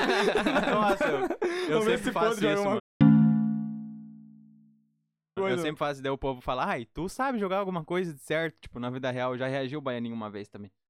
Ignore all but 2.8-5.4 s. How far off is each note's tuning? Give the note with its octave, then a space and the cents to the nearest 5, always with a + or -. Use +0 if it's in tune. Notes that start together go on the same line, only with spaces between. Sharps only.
D#3 +10 A3 -20 C#4 +0